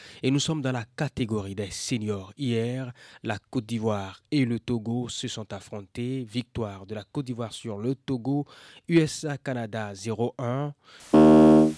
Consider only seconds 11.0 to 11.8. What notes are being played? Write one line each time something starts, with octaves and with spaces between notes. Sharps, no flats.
D#2